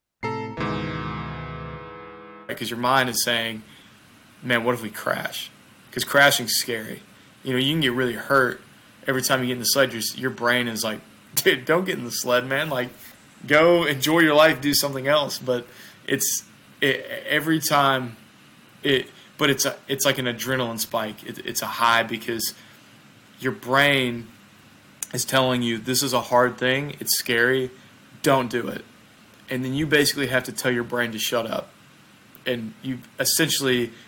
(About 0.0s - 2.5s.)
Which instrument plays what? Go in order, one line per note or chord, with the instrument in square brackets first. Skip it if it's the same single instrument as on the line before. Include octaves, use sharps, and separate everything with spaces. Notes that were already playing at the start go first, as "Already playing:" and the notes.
[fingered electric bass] A2 C3 [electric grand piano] A4 A#5 C7
[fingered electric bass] C#2 B2 D#3 [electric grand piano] G#2 E3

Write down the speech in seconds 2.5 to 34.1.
Because your mind is saying, man, what if we crash? Because crashing's scary. You know, you can get really hurt every time you get in the sled. Your, your brain is like, dude, don't get in the sled, man. Like, go enjoy your life, do something else. But it's it, every time it, but it's a it's like an adrenaline spike. It, it's a high because your brain is telling you this is a hard thing. It's scary. Don't do it. And then you basically have to tell your brain to shut up. And you essentially,